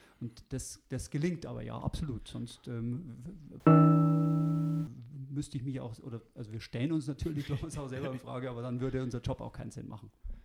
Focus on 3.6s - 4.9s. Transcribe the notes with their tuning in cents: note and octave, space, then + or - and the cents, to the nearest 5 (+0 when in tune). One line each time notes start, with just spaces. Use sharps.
D#3 +45 D4 -30 E6 +0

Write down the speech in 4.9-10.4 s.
müsste ich mich auch, oder also wir stellen uns natürlich uns auch selber in Frage, aber dann würde unser Job auch keinen Sinn machen.